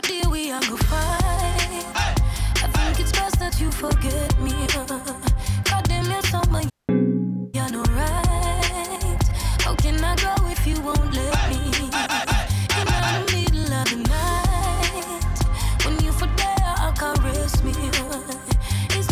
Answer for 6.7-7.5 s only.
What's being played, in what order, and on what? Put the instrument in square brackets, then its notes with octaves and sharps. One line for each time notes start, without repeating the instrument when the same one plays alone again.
[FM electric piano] B2 F#3 B3 C4 D4 G#4